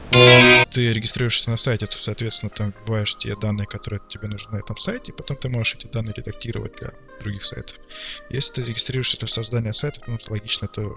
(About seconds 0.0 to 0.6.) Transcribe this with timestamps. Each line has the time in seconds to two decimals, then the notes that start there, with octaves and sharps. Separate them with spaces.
0.13 B2 F4
0.26 E4
0.40 D#4